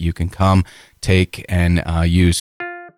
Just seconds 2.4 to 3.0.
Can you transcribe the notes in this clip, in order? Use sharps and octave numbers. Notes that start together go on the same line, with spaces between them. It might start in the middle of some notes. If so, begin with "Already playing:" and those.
F4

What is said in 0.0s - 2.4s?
you can come take and uh, use